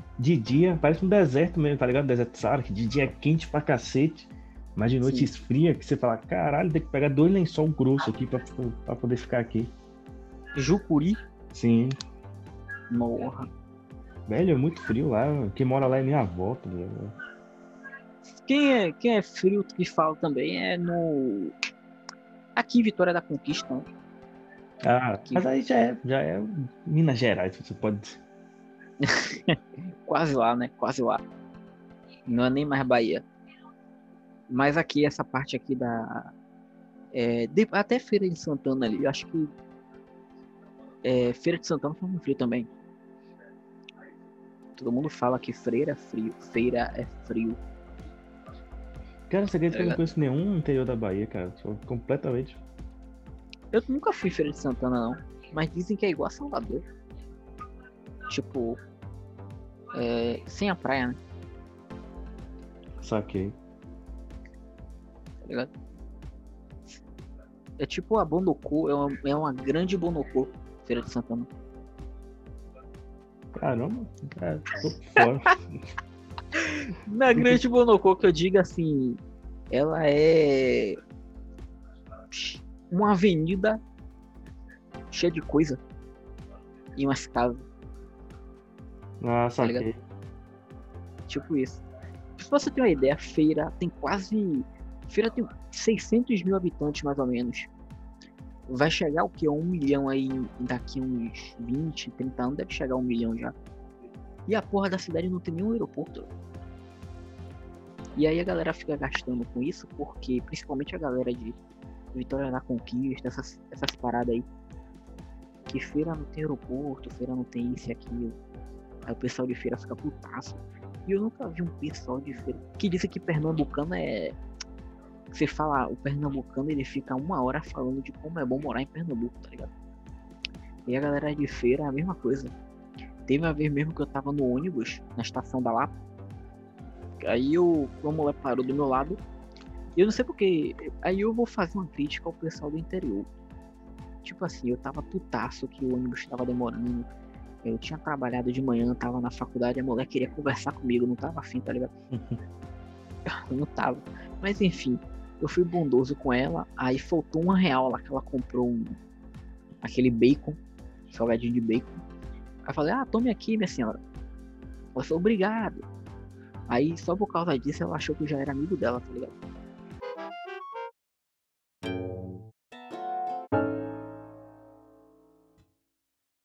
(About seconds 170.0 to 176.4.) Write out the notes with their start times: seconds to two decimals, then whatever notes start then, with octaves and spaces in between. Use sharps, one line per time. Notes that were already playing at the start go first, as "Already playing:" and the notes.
170.02 G#4 B4 C5
170.17 G3 E4 G#5
170.30 F5
170.46 F#4 G4
170.60 C#6
170.75 A#4 C5
171.83 F#2 A2 G5
172.72 B3 E5 A5 A#5
172.91 F#3 A3 F4 F#4
173.27 C4 A4
173.52 A1 D#4 A4 C#5 G#5 F6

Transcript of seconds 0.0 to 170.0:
de dia parece um deserto mesmo, tá ligado? Deserto Saara, que de dia é quente pra cacete. Mas de noite Sim. esfria, que você fala, caralho, tem que pegar dois lençol grosso aqui pra, pra poder ficar aqui. Jucuri, Sim, morra. velho, é muito frio lá. Quem mora lá é minha avó, tá ligado? Quem é, quem é frio que fala também é no. Aqui, Vitória da Conquista. né? Ah, Aqui. mas aí já é, já é Minas Gerais, você pode dizer. Quase lá, né? Quase lá. Não é nem mais Bahia. Mas aqui, essa parte aqui da. é, de- até Feira de Santana ali, eu acho que. é, Feira de Santana faz um frio também. Todo mundo fala que freira é frio. Feira é frio. Cara, você acredita que eu não ligado? conheço nenhum interior da Bahia, cara? Sou completamente. Eu nunca fui em Feira de Santana, não. Mas dizem que é igual a Salvador. Tipo. é, sem a praia, né? Saquei. Tá ligado? É tipo a Bonocô, é uma, é uma grande Bonocô, Feira de Santana. Caramba, é, tô fora. Na grande Bonocô, que eu digo assim, ela é. Uma avenida cheia de coisa. E umas casas. Ah, Tá saquei. Tipo isso. Se você ter uma ideia, feira tem quase. Feira tem 600 mil habitantes, mais ou menos. Vai chegar o que? Um milhão aí daqui uns 20, 30 anos, deve chegar um milhão já. E a porra da cidade não tem nenhum aeroporto. E aí a galera fica gastando com isso, porque principalmente a galera de Vitória da Conquista, essas, essas paradas aí. Que feira não tem aeroporto, feira não tem isso e aquilo. Aí o pessoal de feira fica putaço. E eu nunca vi um pessoal de feira que disse que pernambucano é. Você fala, o pernambucano ele fica uma hora falando de como é bom morar em Pernambuco, tá ligado? E a galera de feira é a mesma coisa. Teve uma vez mesmo que eu tava no ônibus, na estação da Lapa. Aí eu, uma mulher parou do meu lado. E eu não sei porque. Aí eu vou fazer uma crítica ao pessoal do interior. Tipo assim, eu tava putaço que o ônibus tava demorando. Eu tinha trabalhado de manhã, tava na faculdade, a mulher queria conversar comigo, não tava afim, tá ligado? Eu não tava. Mas enfim, eu fui bondoso com ela, aí faltou uma real lá que ela comprou um, aquele bacon, salgadinho de bacon. Aí eu falei, ah, tome aqui, minha senhora. Ela falou, obrigado. Aí só por causa disso ela achou que eu já era amigo dela, tá ligado?